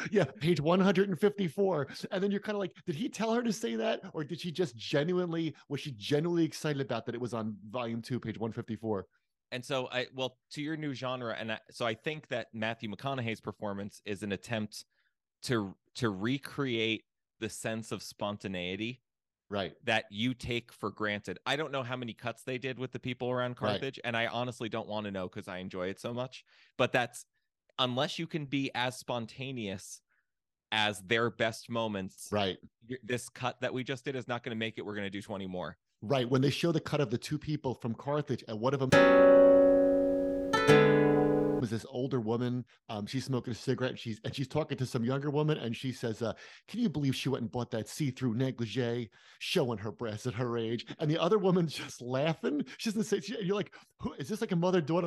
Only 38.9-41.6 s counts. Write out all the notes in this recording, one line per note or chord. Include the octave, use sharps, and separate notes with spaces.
F#3 G3 B3 C#4
A4 B4
D3 G#3 B3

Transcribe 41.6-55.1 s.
is this older woman. Um, she's smoking a cigarette and she's and she's talking to some younger woman, and she says, uh, Can you believe she went and bought that see-through negligee showing her breasts at her age? And the other woman's just laughing. She doesn't say she, and you're like, Who is this like a mother-daughter?